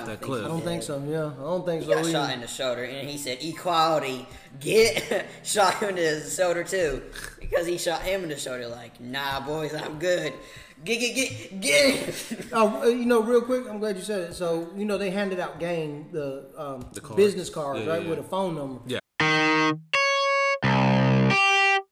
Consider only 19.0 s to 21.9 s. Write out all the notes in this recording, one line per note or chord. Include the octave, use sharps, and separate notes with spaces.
D#3
C#5
C2
G4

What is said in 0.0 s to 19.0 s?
off that cliff? I don't think so. Yeah, I don't think He so. got either. shot in the shoulder, and he said equality. Get shot him in the shoulder too, because he shot him in the shoulder. Like, nah, boys, I'm good. Get, get, get, get. Oh, uh, you know, real quick, I'm glad you said it. So, you know, they handed out game the, um, The cards. business cards, Yeah, right, yeah. with a phone number. Yeah.